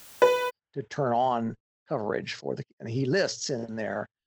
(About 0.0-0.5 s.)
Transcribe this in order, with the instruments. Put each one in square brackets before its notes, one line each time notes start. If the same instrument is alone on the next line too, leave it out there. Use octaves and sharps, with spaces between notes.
[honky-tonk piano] B4